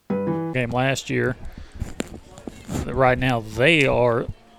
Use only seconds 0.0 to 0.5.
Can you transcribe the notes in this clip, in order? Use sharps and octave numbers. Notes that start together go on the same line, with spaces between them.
G2 B4
E3